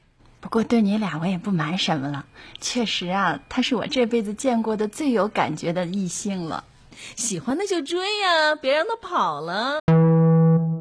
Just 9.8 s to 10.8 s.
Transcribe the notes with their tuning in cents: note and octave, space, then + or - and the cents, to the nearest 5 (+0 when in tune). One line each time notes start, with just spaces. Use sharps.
E3 -20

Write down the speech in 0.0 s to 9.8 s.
不过对你俩我也不瞒什么了，确实啊，他是我这辈子见过的最有感觉的异性了。喜欢的就追呀，别让他跑了。